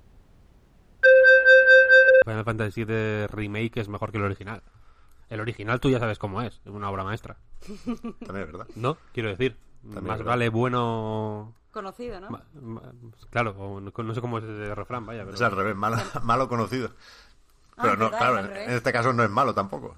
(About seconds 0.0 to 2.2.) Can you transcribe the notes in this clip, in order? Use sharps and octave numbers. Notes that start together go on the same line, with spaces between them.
C5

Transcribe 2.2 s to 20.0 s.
Final Fantasy VII Remake es mejor que el original. El original tú ya sabes cómo es, es una obra maestra. También es verdad. ¿No? Quiero decir, También más vale bueno... Conocido, ¿no? ma- ma- claro, o no no sé cómo es ese refrán, vaya. Pero... Es al revés, malo, malo conocido. Ah, Pero no, verdad, claro, en, este caso no es malo tampoco.